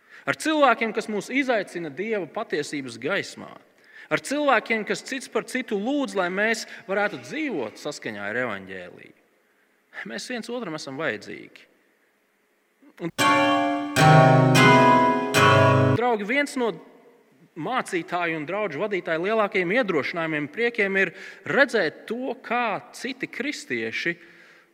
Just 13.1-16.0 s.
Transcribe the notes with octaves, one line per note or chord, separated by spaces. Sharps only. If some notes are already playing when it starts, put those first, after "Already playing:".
D4 C#5 F5 G5
C3 D#3 F#3
B3 E4 G#4 B4 C5 D#5
G#2 C3 B4 C#5 D#5 E5